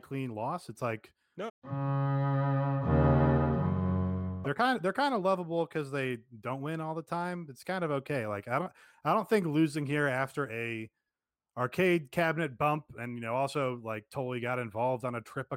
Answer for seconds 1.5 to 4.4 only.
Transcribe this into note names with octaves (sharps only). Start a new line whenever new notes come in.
C#3
D#2 C#3
F#2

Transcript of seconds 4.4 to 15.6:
they're kind of they're kind of lovable because they don't win all the time. It's kind of okay. Like I don't I don't think losing here after a arcade cabinet bump and you know also like totally got involved on a trip a